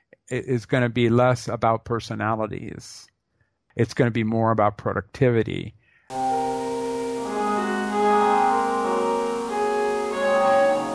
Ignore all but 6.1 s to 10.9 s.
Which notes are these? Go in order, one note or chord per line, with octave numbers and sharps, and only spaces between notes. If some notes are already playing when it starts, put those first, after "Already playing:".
Already playing: C3
A#4
A#3
G#3 G#4
G#3
G#3
F#4
G#4
G#3
A#3
G#3 C4
A#4
F#3 A#3
G#4
G#3 C#5
G#3 C4
F#3 A#3
C#3 C#5
D#3
C#3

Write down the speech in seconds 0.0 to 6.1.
is going to be less about personalities. It's going to be more about productivity.